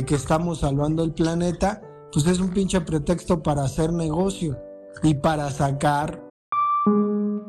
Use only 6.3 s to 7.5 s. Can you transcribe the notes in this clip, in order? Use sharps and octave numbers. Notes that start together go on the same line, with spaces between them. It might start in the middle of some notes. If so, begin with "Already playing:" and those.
D6
G#3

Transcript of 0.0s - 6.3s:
que estamos salvando el planeta, pues es un pinche pretexto para hacer negocio y para sacar